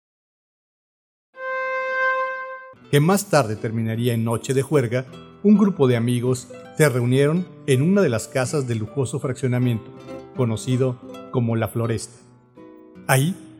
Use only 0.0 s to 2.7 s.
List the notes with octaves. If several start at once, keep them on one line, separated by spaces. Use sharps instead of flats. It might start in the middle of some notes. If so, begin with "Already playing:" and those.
C5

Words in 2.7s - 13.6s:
que más tarde terminaría en noche de juerga, un grupo de amigos se reunieron en una de las casas del lujoso fraccionamiento, conocido como La Floresta. Ahí